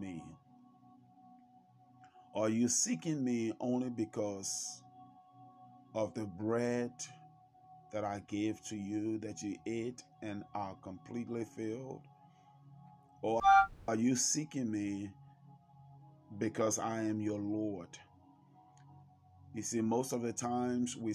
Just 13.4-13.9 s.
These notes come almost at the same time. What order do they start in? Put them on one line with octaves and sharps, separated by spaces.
D6 G5 F6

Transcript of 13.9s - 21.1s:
are you seeking me because I am your Lord? You see, most of the times we